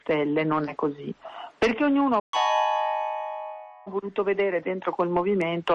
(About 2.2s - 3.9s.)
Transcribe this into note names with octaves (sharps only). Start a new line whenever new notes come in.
D#5 F#5 G#5 A5 B5 C#6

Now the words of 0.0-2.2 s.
Stelle non è così. perché ognuno ha